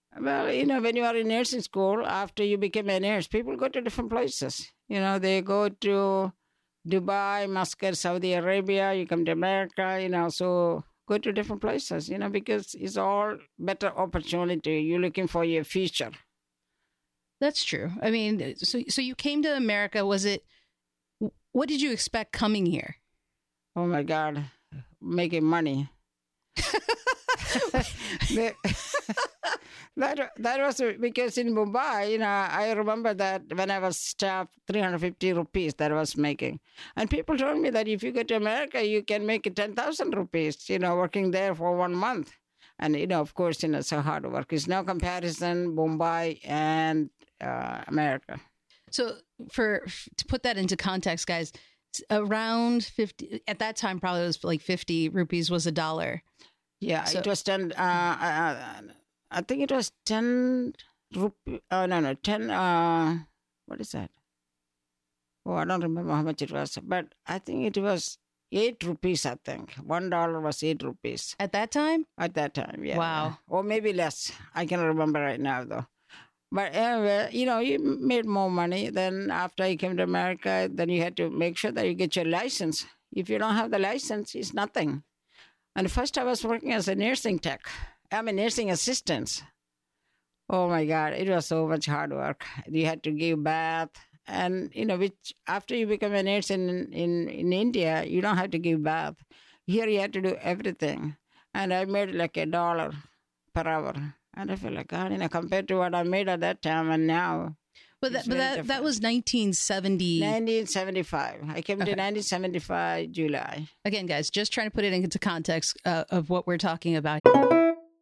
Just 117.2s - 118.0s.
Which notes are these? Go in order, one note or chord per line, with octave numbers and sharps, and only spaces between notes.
B4
C#4
B4
E4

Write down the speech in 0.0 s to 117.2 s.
Well, you know, when you are in nursing school, after you become a nurse, people go to different places. You know, they go to Dubai, Muscat, Saudi Arabia, you come to America, you know, so go to different places, you know, because it's all better opportunity. You're looking for your future. That's true. I mean, so so you came to America. Was it? What did you expect coming here? Oh my God, making money. That that was because in Mumbai, you know, I remember that when I was staff, 350 rupees that I was making, and people told me that if you go to America, you can make 10,000 rupees, you know, working there for one month. And you know, of course, you know, a hard work. It's no comparison Mumbai and uh, America. So for to put that into context, guys, around fifty at that time, probably it was like fifty rupees was a dollar. Yeah, So- it was ten. Uh, uh, I think it was ten rupee. Oh no, no, ten. Uh, what is that? Oh, I don't remember how much it was, but I think it was eight rupees. I think one dollar was eight rupees At that time, at that time. Yeah, Wow. or maybe less. I can't remember right now though. But anyway, you know, you made more money. Then after you came to America, then you had to make sure that you get your license. If you don't have the license, it's nothing. And first, I was working as a nursing tech. I'm a nursing assistant. Oh my God, it was so much hard work. You had to give bath, and you know, which after you become a nurse in in in India, you don't have to give bath. Here, you have to do everything, and I made like a dollar per hour, and I feel like God, you know, compared to what I made at that time and now. But that but that that was nineteen seventy. 1975. I came to 1975 July. Again, guys, just trying to put it into context uh, of what we're talking about